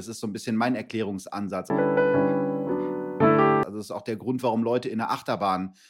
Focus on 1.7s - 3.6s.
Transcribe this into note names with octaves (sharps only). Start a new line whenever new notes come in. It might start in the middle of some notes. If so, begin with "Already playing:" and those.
Already playing: D3 G3 C#4 E4 A4
B4
B4
D3 G3 C#4 E4
F#3 B3 D4
D3 A3 E4 A4
G4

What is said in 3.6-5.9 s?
Also das ist auch der Grund, warum Leute in der Achterbahn